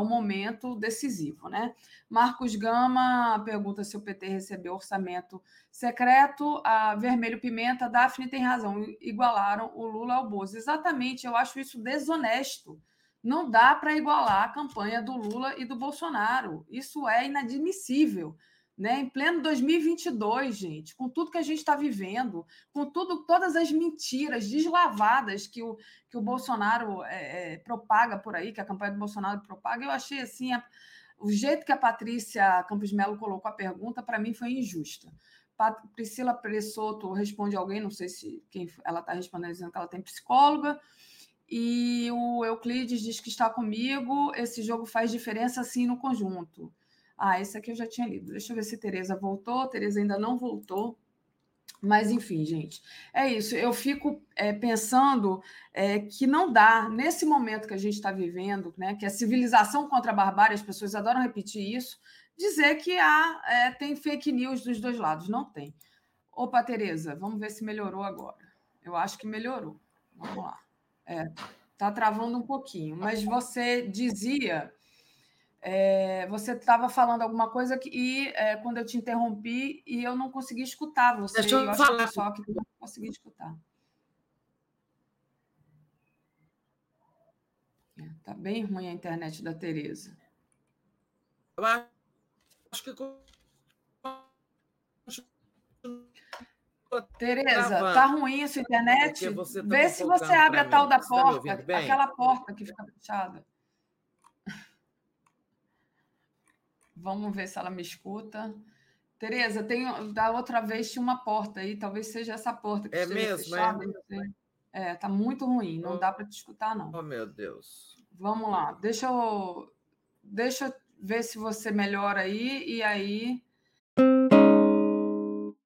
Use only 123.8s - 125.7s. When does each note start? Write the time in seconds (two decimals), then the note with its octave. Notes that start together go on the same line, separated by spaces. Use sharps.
123.99 C4
124.31 G#3 C#4 D#4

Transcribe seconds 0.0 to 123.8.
um momento decisivo, né? Marcos Gama pergunta se o PT recebeu orçamento secreto. A Vermelho Pimenta, Daphne tem razão, igualaram o Lula ao Bozo. Exatamente, eu acho isso desonesto não dá para igualar a campanha do Lula e do Bolsonaro. Isso é inadmissível. Né? Em pleno 2022, gente, com tudo que a gente está vivendo, com tudo, todas as mentiras deslavadas que o, que o Bolsonaro é, é, propaga por aí, que a campanha do Bolsonaro propaga, eu achei assim, a, o jeito que a Patrícia Campos Melo colocou a pergunta, para mim, foi injusta. Pat, Priscila Pressoto responde alguém, não sei se quem ela está respondendo, dizendo que ela tem psicóloga. E o Euclides diz que está comigo. Esse jogo faz diferença sim no conjunto. Ah, esse aqui eu já tinha lido. Deixa eu ver se Tereza voltou. Tereza ainda não voltou. Mas, enfim, gente, é isso. Eu fico é, pensando é, que não dá, nesse momento que a gente está vivendo, né, que a civilização contra a barbárie, as pessoas adoram repetir isso, dizer que há, é, tem fake news dos dois lados. Não tem. Opa, Tereza, vamos ver se melhorou agora. Eu acho que melhorou. Vamos lá. É, tá travando um pouquinho, mas você dizia, é, você estava falando alguma coisa que, e é, quando eu te interrompi e eu não consegui escutar você. Deixa eu, eu falar. só que não consegui escutar. É, tá bem ruim a internet da Tereza. Eu acho que Tereza, tá ruim essa internet? Você tá Vê se você abre a tal da tá porta, aquela porta que fica fechada. Vamos ver se ela me escuta. Tereza, tem da outra vez tinha uma porta aí, talvez seja essa porta que é mesmo, fechada. É, é, tá muito ruim, não oh, dá para te escutar não. Oh, meu Deus. Vamos lá, deixa eu deixa eu ver se você melhora aí e aí